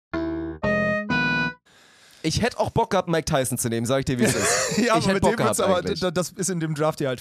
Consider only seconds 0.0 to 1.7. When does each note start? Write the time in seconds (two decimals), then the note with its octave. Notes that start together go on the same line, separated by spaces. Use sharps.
0.13 D#2 E4
0.63 F1 G#3 D#5
1.10 A#1 D#3 B3 B4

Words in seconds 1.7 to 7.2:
Ich hätte auch Bock gehabt, Mike Tyson zu nehmen, sag ich dir, wie es ist. ja, Ich aber mit Bock dem gehabt aber, das ist in dem Draft hier halt